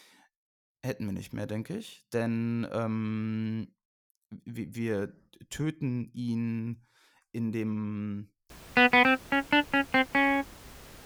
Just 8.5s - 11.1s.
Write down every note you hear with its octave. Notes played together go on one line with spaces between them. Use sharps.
B3
B3
C4
C#4
D4
C#4
C4
C#4